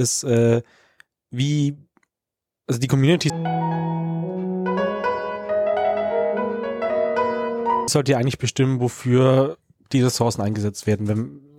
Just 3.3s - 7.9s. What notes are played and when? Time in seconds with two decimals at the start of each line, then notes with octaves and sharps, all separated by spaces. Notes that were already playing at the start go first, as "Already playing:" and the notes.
Already playing: E3 G#5
3.45 F#5
3.61 A#5
3.71 G#5
4.24 F#3
4.66 B4
4.77 G#3 C#5
5.04 B4
5.49 D#5
5.66 E5
5.77 F#5
5.85 E5
5.97 E5
6.10 A#4
6.36 A#3 B4
6.63 C#5
6.82 E5
6.90 A#3 D#5
7.16 B4
7.66 A#5
7.70 B5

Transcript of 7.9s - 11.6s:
sollte ja eigentlich bestimmen, wofür die Ressourcen eingesetzt werden, wenn